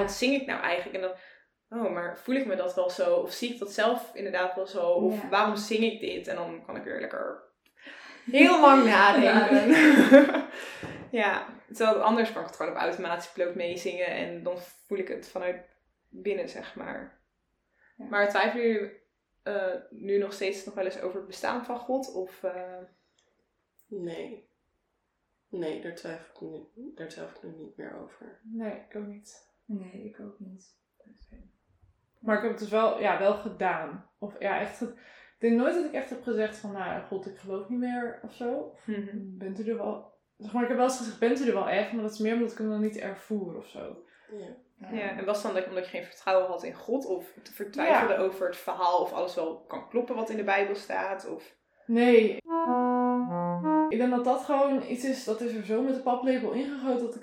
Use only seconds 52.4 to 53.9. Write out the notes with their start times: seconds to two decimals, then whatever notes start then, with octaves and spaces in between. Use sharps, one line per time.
52.48 E4
52.67 B3
53.24 F3
53.63 D#4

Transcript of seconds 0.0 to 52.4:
Ja. wat zing ik nou eigenlijk? En dan, oh, maar voel ik me dat wel zo? Of zie ik dat zelf inderdaad wel zo? Of Ja. waarom zing ik dit? En dan kan ik weer lekker heel lang nadenken. ja, terwijl anders kan ik het gewoon op automatische piloot meezingen. En dan voel ik het vanuit binnen, zeg maar. Ja. Maar twijfelen jullie eh, nu nog steeds nog wel eens over het bestaan van God? Of... eh, Nee. Nee, daar twijfel ik nu, daar twijfel ik nu niet meer over. Nee, ik ook niet. Nee, ik ook niet. Maar ik heb het dus wel, ja, wel gedaan. Of ja, echt. Ik denk nooit dat ik echt heb gezegd van, nou god, ik geloof niet meer of zo. Of bent u er wel. Zeg maar, ik heb wel eens gezegd, bent u er wel echt? Maar dat is meer omdat ik hem dan niet ervoer of zo. Ja. Ja, en was dan dat omdat je geen vertrouwen had in God? Of te vertwijfelde over het verhaal of alles wel kan kloppen wat in de Bijbel staat? Of... Nee,